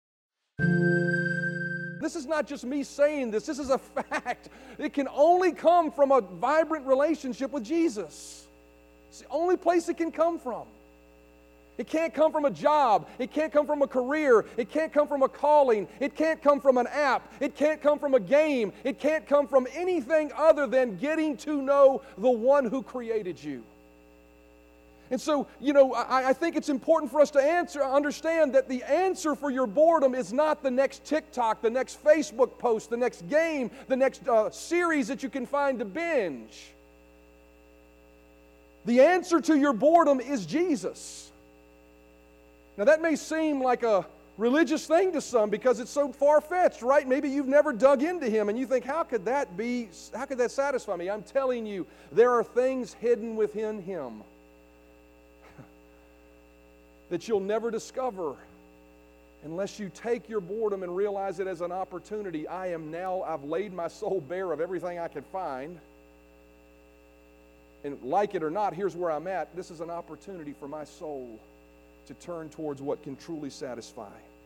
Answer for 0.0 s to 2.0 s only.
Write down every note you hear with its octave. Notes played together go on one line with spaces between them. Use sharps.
D3 F3 G6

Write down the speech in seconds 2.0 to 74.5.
This is not just me saying this, this is a fact. It can only come from a vibrant relationship with Jesus. It's the only place it can come from. It can't come from a job. It can't come from a career. It can't come from a calling. It can't come from an app. It can't come from a game. It can't come from anything other than getting to know the one who created you. And so, you know, I, I, think it's important for us to answer, understand that the answer for your boredom is not the next TikTok, the next Facebook post, the next game, the next uh, series that you can find to binge. The answer to your boredom is Jesus. Now, that may seem like a religious thing to some because it's so far fetched, right? Maybe you've never dug into Him and you think, how could that be, how could that satisfy me? I'm telling you, there are things hidden within Him that you'll never discover unless you take your boredom and realize it as an opportunity. I am now, I've laid my soul bare of everything I could find. And like it or not, here's where I'm at. This is an opportunity for my soul to turn towards what can truly satisfy.